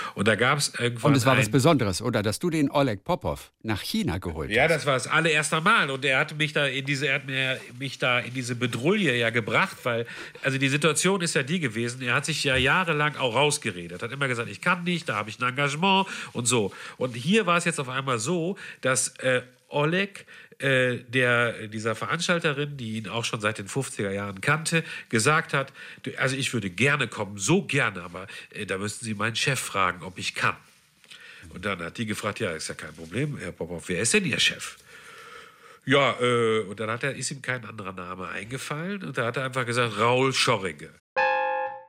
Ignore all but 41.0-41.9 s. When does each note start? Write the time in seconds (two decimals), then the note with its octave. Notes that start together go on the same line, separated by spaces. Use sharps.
41.17 C5 G#5 A5